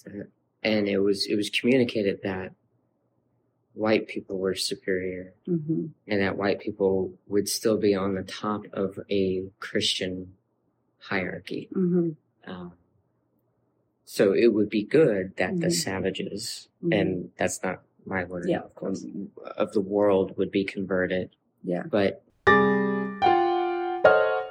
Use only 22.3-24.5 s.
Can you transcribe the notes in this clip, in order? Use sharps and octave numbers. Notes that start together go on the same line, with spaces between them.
C3 G3 G#4 D6 A6 A#6
F4 F#5 G5
A4 C5 C#5 D#5 F#5 F6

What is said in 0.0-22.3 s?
that, and it was it was communicated that white people were superior hmm and that white people would still be on the top of a Christian hierarchy. hmm Um, so it would be good that the Mhm. savages, Mhm. and that's not my word, Yeah, of course. um, of the world would be converted, Yeah. but